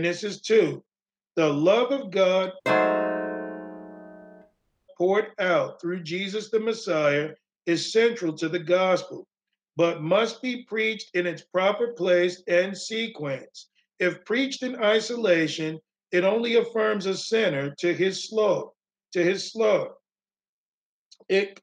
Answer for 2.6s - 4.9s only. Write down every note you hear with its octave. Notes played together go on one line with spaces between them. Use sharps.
F#3 G#3 A3 D#4 C5